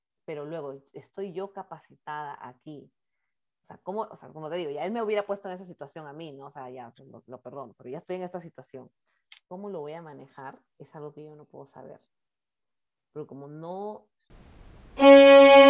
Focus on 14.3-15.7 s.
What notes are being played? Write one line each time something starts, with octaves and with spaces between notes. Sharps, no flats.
C#4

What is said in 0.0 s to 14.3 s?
Pero luego, ¿estoy yo capacitada aquí? O sea, ¿cómo, o sea, como te digo, ya él me hubiera puesto en esa situación a mí, ¿no? O sea, ya lo, lo perdono, pero ya estoy en esta situación. ¿Cómo lo voy a manejar? Es algo que yo no puedo saber. Pero como no,